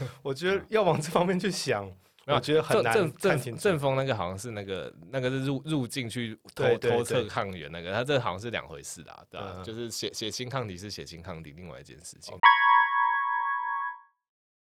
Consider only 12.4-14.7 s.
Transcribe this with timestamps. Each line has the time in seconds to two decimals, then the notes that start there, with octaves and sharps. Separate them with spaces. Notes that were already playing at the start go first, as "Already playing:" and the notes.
12.43 A#5 B5 C#6 G#6